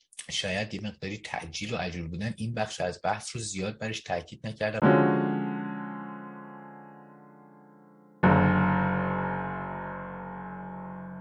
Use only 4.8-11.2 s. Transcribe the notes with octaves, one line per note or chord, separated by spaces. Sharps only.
D3 F3 G#3 C#4 F#4
F#1 F#2 D3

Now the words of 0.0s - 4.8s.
شاید یه مقداری تعجیل و عجول بودن این بخش از بحث رو زیاد برش تاکید نکردم.